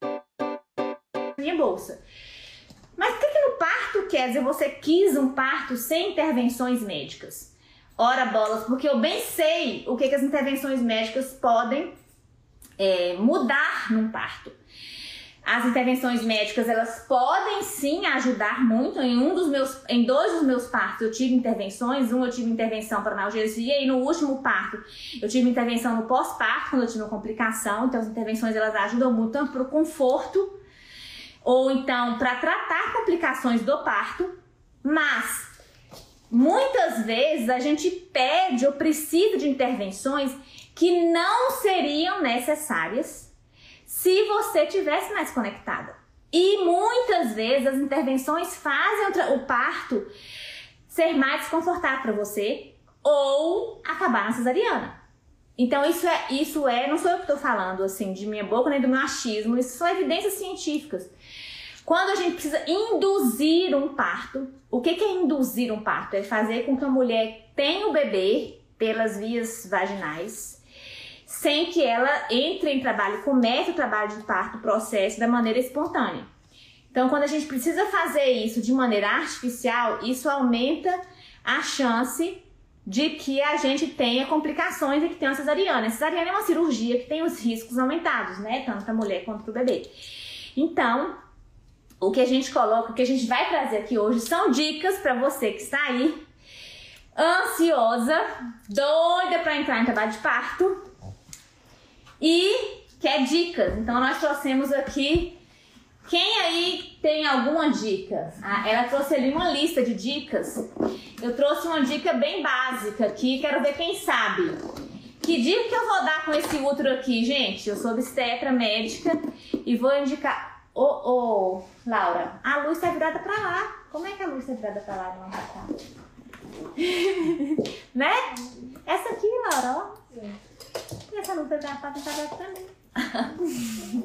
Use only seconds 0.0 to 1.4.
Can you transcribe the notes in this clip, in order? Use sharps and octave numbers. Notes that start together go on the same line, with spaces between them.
B3 D4 G4 C5
B3 D4 G4 C5
B3 D4 G4 C5
B3 D4 G4 C5